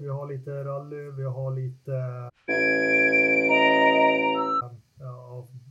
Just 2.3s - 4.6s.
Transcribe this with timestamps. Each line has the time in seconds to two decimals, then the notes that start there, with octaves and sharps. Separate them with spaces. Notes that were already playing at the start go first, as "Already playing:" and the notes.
2.48 A1 G#6 D7
3.49 D#5 A#5
4.36 E6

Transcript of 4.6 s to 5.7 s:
ja,